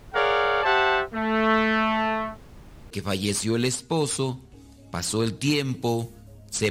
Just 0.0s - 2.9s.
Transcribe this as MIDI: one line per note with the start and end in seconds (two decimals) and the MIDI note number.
0.14 0.60 68
0.14 0.60 70
0.14 0.60 73
0.14 0.60 74
0.14 0.60 77
0.14 0.60 78
0.64 1.02 67
0.64 1.02 72
0.64 1.02 76
0.64 1.02 78
0.64 1.02 81
1.13 2.33 57